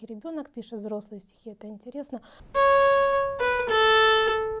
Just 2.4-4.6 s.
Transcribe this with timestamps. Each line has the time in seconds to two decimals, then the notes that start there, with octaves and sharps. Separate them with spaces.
2.56 C#5
3.40 B4
3.69 A4